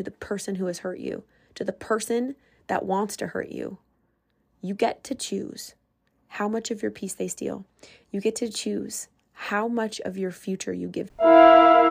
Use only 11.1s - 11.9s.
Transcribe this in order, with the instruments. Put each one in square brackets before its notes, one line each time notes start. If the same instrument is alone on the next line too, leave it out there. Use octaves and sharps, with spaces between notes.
[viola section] E4 A#4 F5 [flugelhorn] E5